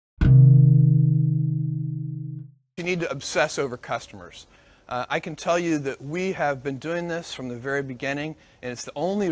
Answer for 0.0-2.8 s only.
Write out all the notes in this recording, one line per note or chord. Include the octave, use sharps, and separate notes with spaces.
C3 D#3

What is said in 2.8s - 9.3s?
you need to obsess over customers. Uh, I can tell you that we have been doing this from the very beginning, and it's the only